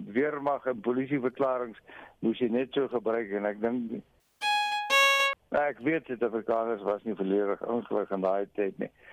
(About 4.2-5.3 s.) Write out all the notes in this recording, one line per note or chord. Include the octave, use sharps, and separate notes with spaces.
G#5
C#5